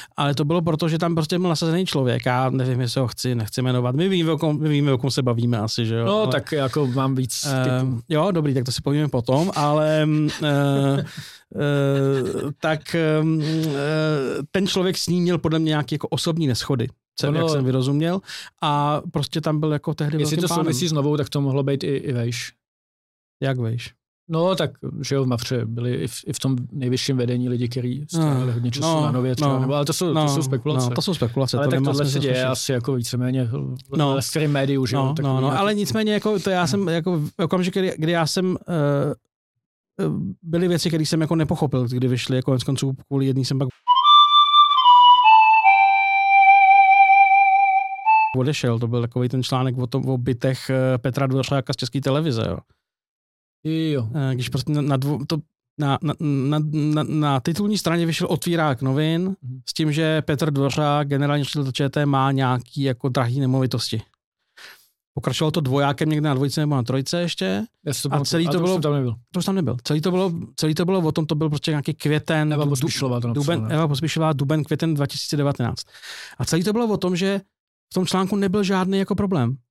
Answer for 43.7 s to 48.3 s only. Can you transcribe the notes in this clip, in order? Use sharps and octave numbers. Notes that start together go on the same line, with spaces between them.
B5
C6
D6
D6
C6
B5
A5
G5
A5